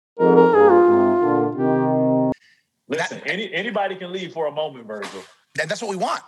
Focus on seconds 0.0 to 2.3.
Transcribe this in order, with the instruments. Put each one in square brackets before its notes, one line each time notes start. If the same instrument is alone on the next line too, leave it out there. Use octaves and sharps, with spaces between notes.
[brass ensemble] F2 G#2 [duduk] A#4
[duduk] A#4
[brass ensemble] G2 A#2 [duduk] G#4
[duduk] F4
[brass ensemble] G#2 C3
A#2 D3
[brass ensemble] C3 D#3 [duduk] G4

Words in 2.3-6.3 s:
Listen, that, any anybody can lead for a moment, Virgil. And that's what we want.